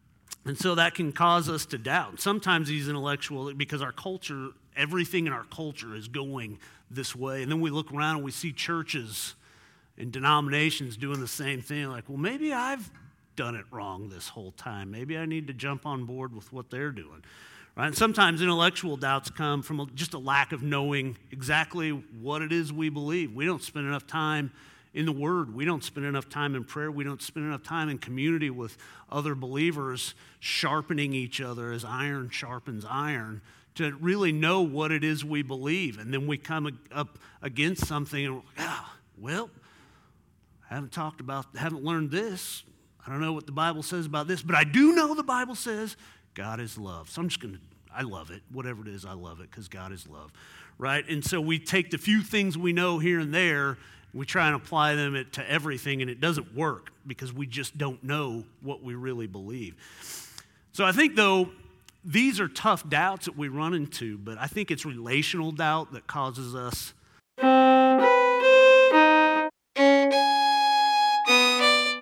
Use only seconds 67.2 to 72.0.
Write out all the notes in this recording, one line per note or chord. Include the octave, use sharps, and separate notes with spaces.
C4
B4
C5
D#4
C#4
G#5
B3 D#6
D5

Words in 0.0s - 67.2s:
and so that can cause us to doubt. Sometimes these intellectual, because our culture, everything in our culture is going this way. And then we look around and we see churches and denominations doing the same thing. Like, well, maybe I've done it wrong this whole time. Maybe I need to jump on board with what they're doing. Right? And sometimes intellectual doubts come from just a lack of knowing exactly what it is we believe. We don't spend enough time in the Word. We don't spend enough time in prayer. We don't spend enough time in community with other believers, sharpening each other as iron sharpens iron to really know what it is we believe. And then we come up against something and, ah, well, I haven't talked about, haven't learned this. I don't know what the Bible says about this, but I do know the Bible says God is love. So I'm just going to, I love it. Whatever it is, I love it because God is love, right? And so we take the few things we know here and there, we try and apply them to everything, and it doesn't work because we just don't know what we really believe. So I think, though, these are tough doubts that we run into, but I think it's relational doubt that causes us